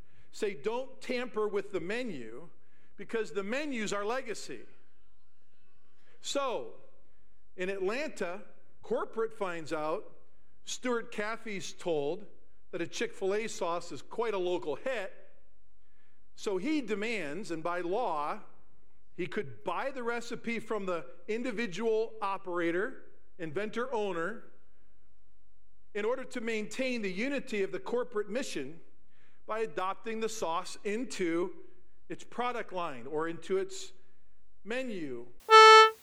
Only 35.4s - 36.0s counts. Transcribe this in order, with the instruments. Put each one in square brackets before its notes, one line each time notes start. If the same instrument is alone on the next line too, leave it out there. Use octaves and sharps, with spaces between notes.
[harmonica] A4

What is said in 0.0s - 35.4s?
say don't tamper with the menu because the menu's our legacy. So, in Atlanta, corporate finds out Truett Cathy's told that a Chick fil A sauce is quite a local hit. So he demands, and by law, he could buy the recipe from the individual operator inventor owner, in order to maintain the unity of the corporate mission by adopting the sauce into its product line or into its menu